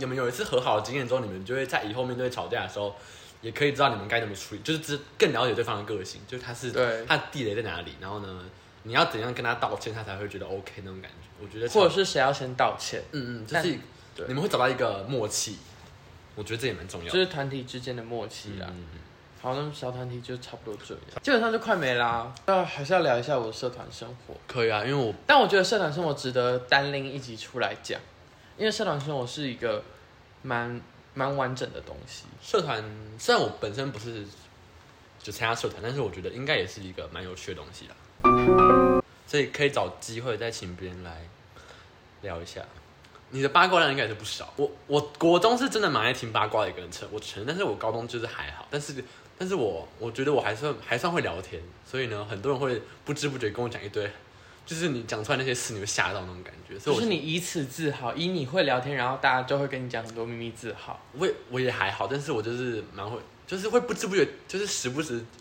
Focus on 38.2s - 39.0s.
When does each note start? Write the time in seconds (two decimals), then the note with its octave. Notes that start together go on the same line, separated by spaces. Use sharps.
38.24 B2 D6
38.47 F#3
38.58 D#6
38.69 C4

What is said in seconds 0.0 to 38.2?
你们有一次和好的经验之后，你们就会在以后面对吵架的时候，也可以知道你们该怎么处理，就是知更了解对方的个性，就是他是对他的地雷在哪里，然后呢，你要怎样跟他道歉，他才会觉得 OK 那种感觉。我觉得或者是谁要先道歉？嗯嗯，就是对你们会找到一个默契，我觉得这也蛮重要的。就是团体之间的默契啦。嗯嗯好，那么小团体就差不多这样，基本上就快没啦。那还是要聊一下我的社团生活，可以啊，因为我但我觉得社团生活值得单拎一集出来讲，因为社团生活是一个蛮蛮完整的东西。社团虽然我本身不是就参加社团，但是我觉得应该也是一个蛮有趣的东西啦，